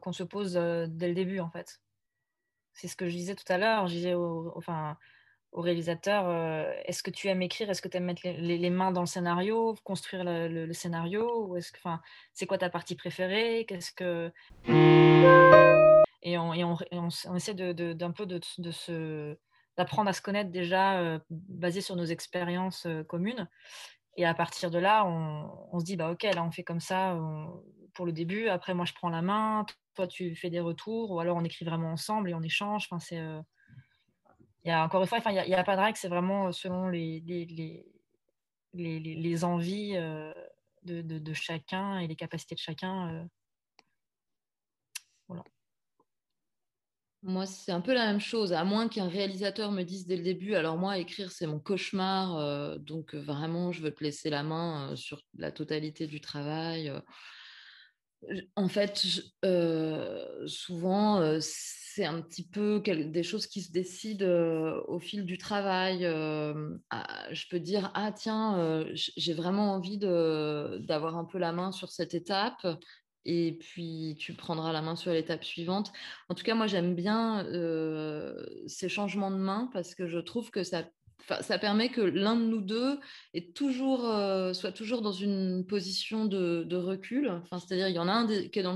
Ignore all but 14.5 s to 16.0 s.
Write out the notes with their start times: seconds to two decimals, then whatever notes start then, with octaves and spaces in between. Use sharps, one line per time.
14.69 D#3 F4
15.22 C5
15.52 D#5